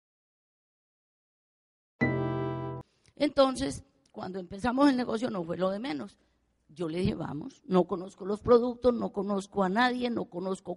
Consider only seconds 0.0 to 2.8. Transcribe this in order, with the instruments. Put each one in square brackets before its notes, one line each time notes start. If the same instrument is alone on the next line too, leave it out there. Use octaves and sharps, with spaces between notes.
[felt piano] F1 D#4 B6 [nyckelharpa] E4 G4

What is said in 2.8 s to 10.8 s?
Entonces, cuando empezamos el negocio no fue lo de menos. Yo le dije, vamos, no conozco los productos, no conozco a nadie, no conozco